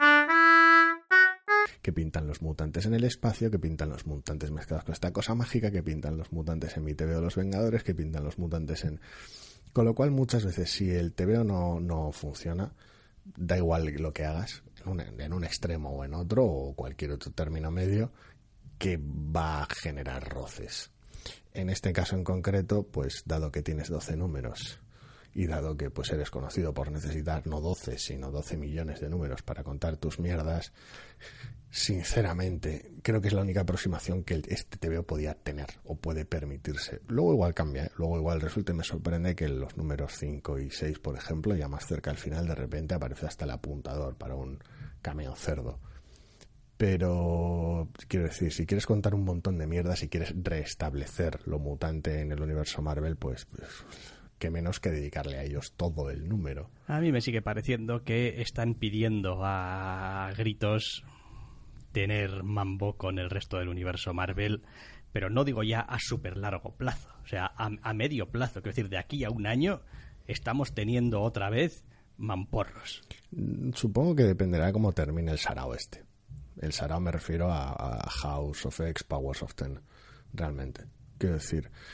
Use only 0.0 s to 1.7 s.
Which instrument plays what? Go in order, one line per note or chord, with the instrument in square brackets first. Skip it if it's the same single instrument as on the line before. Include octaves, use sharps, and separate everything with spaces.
[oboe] D4
E4
F#4
G#4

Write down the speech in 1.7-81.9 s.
que pintan los mutantes en el espacio, que pintan los mutantes mezclados con esta cosa mágica, que pintan los mutantes en mi TVO Los Vengadores, que pintan los mutantes en... Con lo cual muchas veces si el TVO no, no funciona, da igual lo que hagas, en en un extremo o en otro, o cualquier otro término medio, que va a generar roces. En este caso en concreto, pues dado que tienes 12 números y dado que pues eres conocido por necesitar no 12, sino 12 millones de números para contar tus mierdas, sinceramente creo que es la única aproximación que este TVO podía tener o puede permitirse. Luego igual cambia, ¿eh? luego igual resulta y me sorprende que los números 5 y 6, por ejemplo, ya más cerca al final de repente aparece hasta el apuntador para un cameo cerdo pero quiero decir, si quieres contar un montón de mierda, si quieres restablecer lo mutante en el universo Marvel, pues, pues que menos que dedicarle a ellos todo el número. A mí me sigue pareciendo que están pidiendo a gritos tener mambo con el resto del universo Marvel, pero no digo ya a súper largo plazo, o sea, a, a, medio plazo, quiero decir, de aquí a un año estamos teniendo otra vez mamporros. Supongo que dependerá cómo termine el sarao este. El Sarao me refiero a, House of X, Powers of Ten, realmente. Quiero decir,